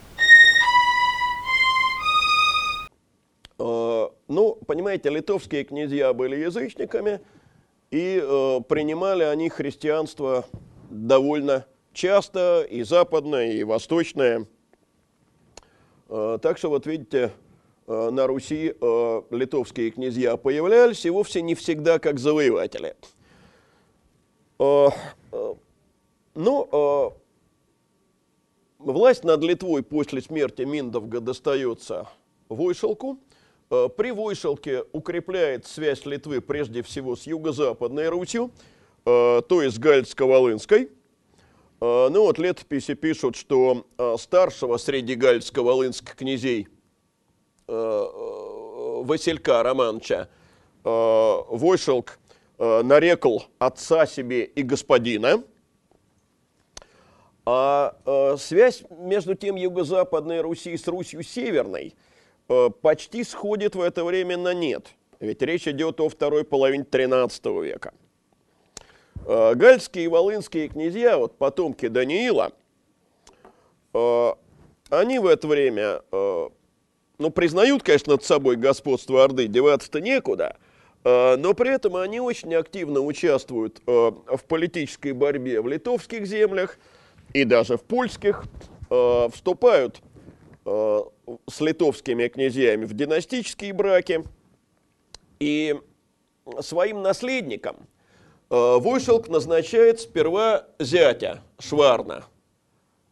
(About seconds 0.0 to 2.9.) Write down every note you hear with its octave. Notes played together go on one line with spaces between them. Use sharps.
A#6
B5
C6
D#6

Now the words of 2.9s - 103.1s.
Ну, понимаете, литовские князья были язычниками– и э, принимали они христианство довольно часто, и западное, и восточное. Э, так что, вот видите, э, на Руси э, литовские князья появлялись, и вовсе не всегда как завоеватели. Э, э, ну, э, власть над Литвой после смерти Миндовга достается Войшелку– Э, при Войшелке укрепляет связь Литвы прежде всего с юго-западной Русью, э, то есть Гальцко-Волынской. Э, ну вот летописи пишут, что старшего среди Гальцко-Волынских князей Василька Романовича Войшелк нарекал отца себе и господина. А связь между тем юго-западной Руси с Русью северной– Э, почти сходит в это время на нет. Ведь речь идет о второй половине XIII века. Э, гальские и волынские князья, вот потомки Даниила, э, они в это время, ну, признают, конечно, над собой господство Орды, деваться-то некуда, но при этом они очень активно участвуют в политической борьбе в литовских землях и даже в польских, вступают с литовскими князьями в династические браки. И своим наследником э, Войшелк назначает сперва зятя Шварна.